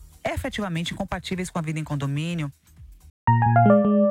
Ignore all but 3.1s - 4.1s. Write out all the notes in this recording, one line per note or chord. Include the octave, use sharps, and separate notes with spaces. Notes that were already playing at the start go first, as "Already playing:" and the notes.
A#2 A#5
A#2 G#5
F5
G#3 D5
G#3